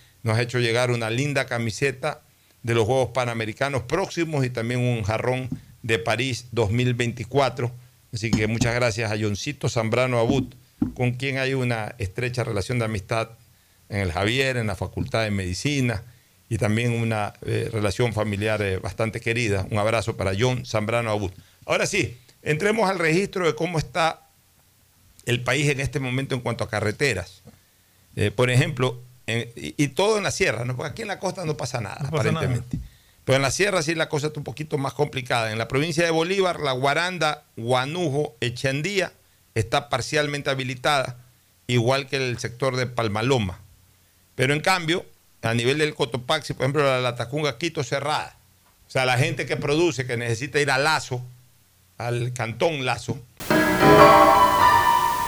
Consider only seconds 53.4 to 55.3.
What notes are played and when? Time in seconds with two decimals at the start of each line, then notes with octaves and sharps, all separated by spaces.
53.51 B1 G#6
53.80 G#1 C#2 G#2
53.98 D5 E5 G5 A#5 C6 C#6
54.35 B5
54.59 A#5 B5 D6 A6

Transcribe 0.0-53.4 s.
nos ha hecho llegar una linda camiseta de los Juegos Panamericanos próximos y también un jarrón de París 2024. Así que muchas gracias a Johncito Zambrano Abud, con quien hay una estrecha relación de amistad en el Javier, en la Facultad de Medicina y también una eh, relación familiar eh, bastante querida. Un abrazo para John Zambrano Abud. Ahora sí, entremos al registro de cómo está el país en este momento en cuanto a carreteras. Eh, por ejemplo, en- y, y todo en la sierra, ¿no? porque aquí en la costa no pasa nada, No pasa aparentemente. Pero en la sierra sí la cosa está un poquito más complicada. En la provincia de Bolívar, la Guaranda, Guanujo, Echandía está parcialmente habilitada, igual que el sector de Palmaloma. Pero en cambio, a nivel del Cotopaxi, por ejemplo, la Latacunga, Quito cerrada. O sea, la gente que produce, que necesita ir a Lazo, al cantón Lazo,